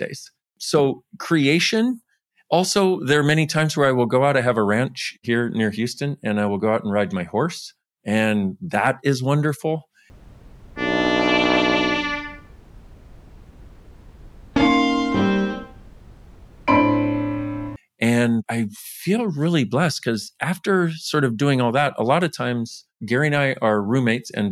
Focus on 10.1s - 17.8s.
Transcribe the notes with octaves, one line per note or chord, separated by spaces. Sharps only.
B1 D4
A#3 C#4 D#4 A#4 F5 C6
G3 C4
A2 C4 D4 B5 C6 D7